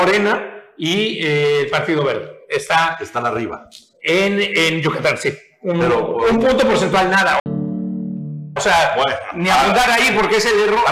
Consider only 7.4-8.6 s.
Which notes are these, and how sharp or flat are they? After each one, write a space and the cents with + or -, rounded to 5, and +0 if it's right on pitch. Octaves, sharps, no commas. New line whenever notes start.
D3 +25 F#3 +20 A3 +45